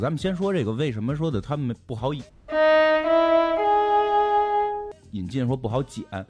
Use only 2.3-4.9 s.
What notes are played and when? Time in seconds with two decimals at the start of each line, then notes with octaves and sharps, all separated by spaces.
2.52 D#4
3.07 E4
3.63 G#4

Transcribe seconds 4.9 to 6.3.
引进，说不好剪，